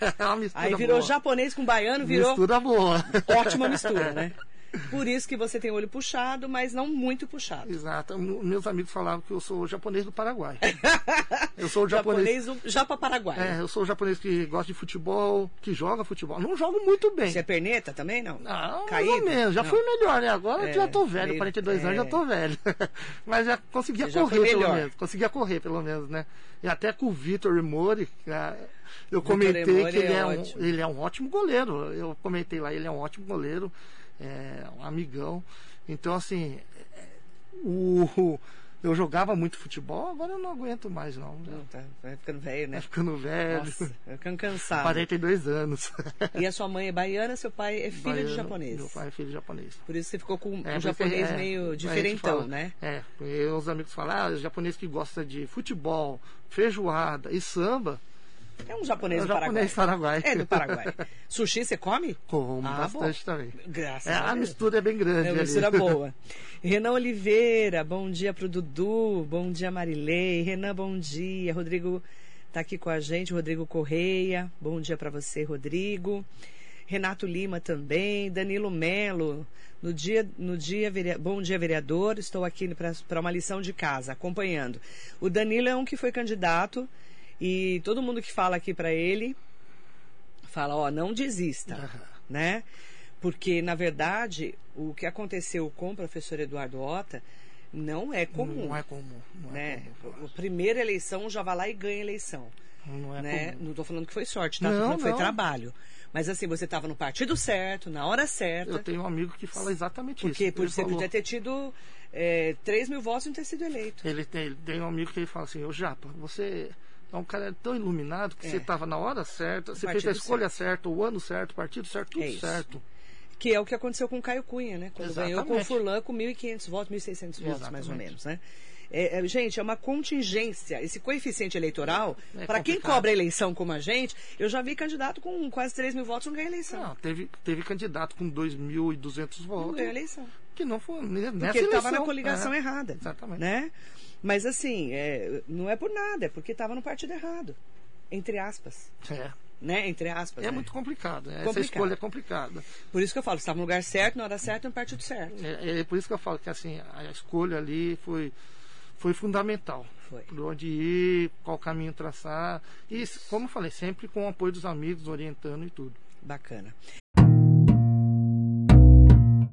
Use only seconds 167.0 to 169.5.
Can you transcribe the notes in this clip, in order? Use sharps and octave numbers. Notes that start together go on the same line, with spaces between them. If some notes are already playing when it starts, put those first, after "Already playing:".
A#2 D#3
A#2
B1
A#2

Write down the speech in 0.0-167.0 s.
é uma mistura Aí virou boa. japonês com baiano, virou. Mistura boa. Ótima mistura, né? Por isso que você tem olho puxado, mas não muito puxado. Exato. Meus amigos falavam que eu sou japonês do Paraguai. eu sou o japonês. japonês do Japa Paraguai. É, eu sou o japonês que gosta de futebol, que joga futebol. Não jogo muito bem. Você é perneta também, não? Não, Caído? mais ou menos. Já não. fui melhor, né? Agora é, já tô velho, meio, 42 é. anos já tô velho. mas já conseguia Você correr, já pelo menos. Conseguia correr, pelo menos, né? E até com o Vitor Mori, eu comentei que ele é, é um, ele é um ótimo goleiro. Eu comentei lá, ele é um ótimo goleiro é, um amigão. Então, assim, o, eu jogava muito futebol, agora eu não aguento mais, não. não tá, vai ficando velho, né? Vai ficando velho. Nossa, vai ficando cansado. 42 anos. E a sua mãe é baiana, seu pai é filho Baiano, de japonês. Meu pai é filho de japonês. Por isso você ficou com é, um japonês é, meio diferentão, fala, né? É, e os amigos falam, ah, japonês que gosta de futebol, feijoada e samba. É um japonês é um do japonês Paraguai. Paraguai. É do Paraguai. Sushi você come? Como, ah, bastante bom. também. Graças é, a, a mistura é bem grande. É uma mistura boa. Renan Oliveira, bom dia pro Dudu, bom dia Marilei. Renan, bom dia. Rodrigo tá aqui com a gente, Rodrigo Correia. Bom dia para você, Rodrigo. Renato Lima também, Danilo Melo, no dia, no dia, bom dia vereador, estou aqui para uma lição de casa, acompanhando. O Danilo é um que foi candidato e todo mundo que fala aqui para ele fala, ó, não desista, uhum. né? Porque, na verdade, o que aconteceu com o professor Eduardo Ota não é comum. Não é comum. Não né? é comum, a primeira eleição já vai lá e ganha a eleição. Não é né? comum. Não estou falando que foi sorte, tá? Não, tô falando que não. foi trabalho. Mas assim, você estava no partido certo, na hora certa. Eu tenho um amigo que fala exatamente porque, isso. Porque você podia ter tido é, 3 mil votos e não ter sido eleito. Ele tem, ele tem um amigo que ele fala assim, ô Japa, você é um cara tão iluminado que É. você estava na hora certa, O você fez a escolha certa, o ano certo, o partido certo, tudo É certo. Que é o que aconteceu com o Caio Cunha, né? Quando ganhou com o Exatamente. Furlan com 1.500 votos, 1.600 votos, mais ou Exatamente. menos, né? É, é, gente, é uma contingência. Esse coeficiente eleitoral, É para quem cobra a eleição como a gente, eu já vi candidato com quase 3 mil votos não ganha eleição. Não, teve, teve candidato com 2.200 Não votos ganha eleição. que não foi nessa Porque ele estava na coligação É, errada. Exatamente. Né? Mas assim, é, não é por nada, é porque estava no partido errado. Entre aspas. É, Né? Entre aspas. é né? muito complicado. né? Essa Complicado. escolha é complicada. Por isso que eu falo, estava no lugar certo, na hora certa, no partido certo. É, é por isso que eu falo que assim, a escolha ali foi, foi fundamental. Foi. Por onde ir, qual caminho traçar. E, como eu falei, sempre com o apoio dos amigos, orientando e tudo. Bacana.